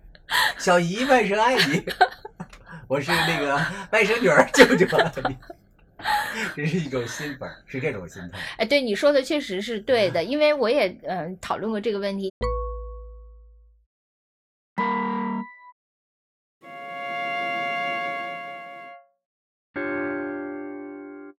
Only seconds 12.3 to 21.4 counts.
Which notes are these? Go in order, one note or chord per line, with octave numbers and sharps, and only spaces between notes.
A1 B4 C#6
G3 A#3 A#4 B5
C#5 F5
D4 F4 G4 C#5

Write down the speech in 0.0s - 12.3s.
小姨外甥爱你，我是那个外甥女儿，舅舅爱你。这是一种心粉，是这种心态。哎，对你说的确实是对的，因为我也呃讨论过这个问题。